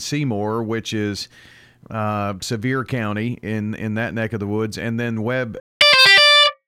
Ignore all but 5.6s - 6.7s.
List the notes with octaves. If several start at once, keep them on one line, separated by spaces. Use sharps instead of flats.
D5
C5
G4
D5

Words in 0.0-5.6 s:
Seymour, which is uh, Sevier County in in that neck of the woods, and then Webb